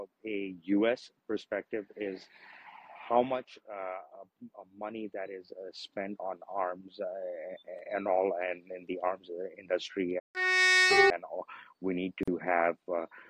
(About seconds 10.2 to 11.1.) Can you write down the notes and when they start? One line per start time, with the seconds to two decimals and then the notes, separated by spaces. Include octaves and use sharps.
10.36 F#4
10.91 G4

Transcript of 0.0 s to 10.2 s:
a U.S. perspective is how much uh, money that is uh, spent on arms uh, and all, and in the arms industry,